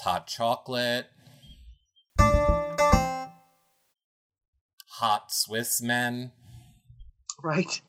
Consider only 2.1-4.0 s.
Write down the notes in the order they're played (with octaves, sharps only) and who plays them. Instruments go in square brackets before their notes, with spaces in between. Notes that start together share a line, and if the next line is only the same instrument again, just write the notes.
[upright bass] A2 [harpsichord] D4
[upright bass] D3
E3
[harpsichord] D4
[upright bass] E3 [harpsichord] C4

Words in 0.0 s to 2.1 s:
hot chocolate,